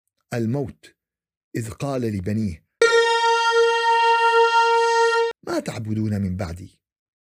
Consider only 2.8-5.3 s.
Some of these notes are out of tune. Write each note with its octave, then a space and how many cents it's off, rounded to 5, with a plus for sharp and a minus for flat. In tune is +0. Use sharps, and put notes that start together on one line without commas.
A#4 -15